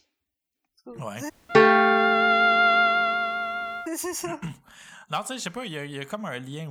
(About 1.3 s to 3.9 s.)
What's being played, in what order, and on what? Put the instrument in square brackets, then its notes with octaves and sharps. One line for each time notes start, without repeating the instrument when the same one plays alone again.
[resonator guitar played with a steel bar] A3 G4 [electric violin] F5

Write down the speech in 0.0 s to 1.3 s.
Ouais.